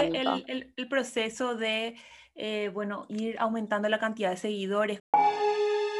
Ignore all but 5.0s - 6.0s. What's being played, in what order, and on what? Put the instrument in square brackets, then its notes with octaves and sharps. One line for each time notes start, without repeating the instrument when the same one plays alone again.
[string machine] G#4 A5 [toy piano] G#5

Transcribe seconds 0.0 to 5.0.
el- el proceso de, eh, bueno, ir aumentando la cantidad de seguidores?